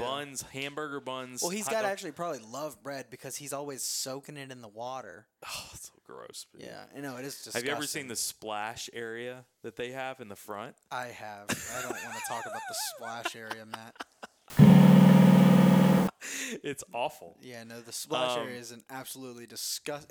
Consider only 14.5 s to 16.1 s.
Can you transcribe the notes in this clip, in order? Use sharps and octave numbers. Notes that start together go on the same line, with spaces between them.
D3 F#3 G#3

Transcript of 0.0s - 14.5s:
buns, hamburger buns. Well, he's got to actually probably love bread because he's always soaking it in the water. Oh, it's so gross. but- Yeah, I know it is disgusting. Have you ever seen the splash area that they have in the front? I have. I don't want to talk about the splash area, Matt.